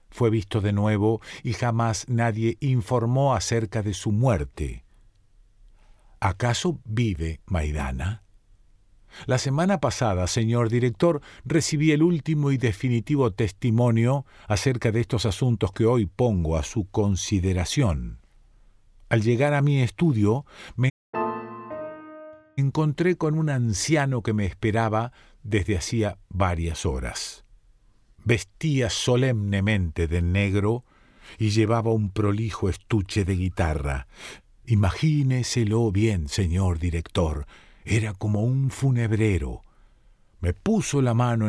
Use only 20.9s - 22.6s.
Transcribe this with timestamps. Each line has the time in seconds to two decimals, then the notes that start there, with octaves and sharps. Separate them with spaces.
21.13 A#2 A3 E5 A5 C6 D#6
21.70 D#4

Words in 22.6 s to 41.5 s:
encontré con un anciano que me esperaba desde hacía varias horas. Vestía solemnemente de negro y llevaba un prolijo estuche de guitarra, Imagíneselo bien, señor director. Era como un funebrero. Me puso la mano